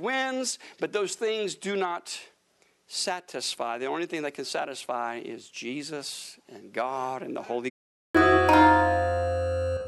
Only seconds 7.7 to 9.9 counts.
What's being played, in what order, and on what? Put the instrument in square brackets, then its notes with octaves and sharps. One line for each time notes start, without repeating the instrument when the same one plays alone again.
[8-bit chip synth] F2 C5 [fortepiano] E4 F#4 [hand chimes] D#6 G#6
[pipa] D#4 F4